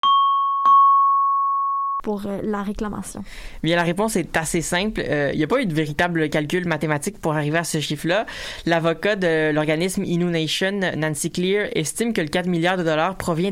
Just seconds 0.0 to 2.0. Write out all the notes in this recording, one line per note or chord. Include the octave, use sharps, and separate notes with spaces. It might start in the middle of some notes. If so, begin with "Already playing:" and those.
C#6
C#6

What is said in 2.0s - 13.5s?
pour la réclamation. Bien, la réponse est assez simple. Il n'y a pas eu de véritable calcul mathématique pour arriver à ce chiffre-là. L'avocat de l'organisme Innu Nation, Nancy Clear, estime que le 4 milliards de dollars provient